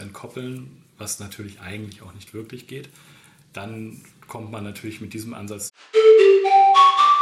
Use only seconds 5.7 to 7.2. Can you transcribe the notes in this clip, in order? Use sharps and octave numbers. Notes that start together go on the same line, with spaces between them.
A4
G4
G5
C#6
D6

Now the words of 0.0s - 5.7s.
entkoppeln, was natürlich eigentlich auch nicht wirklich geht, dann kommt man natürlich mit diesem Ansatz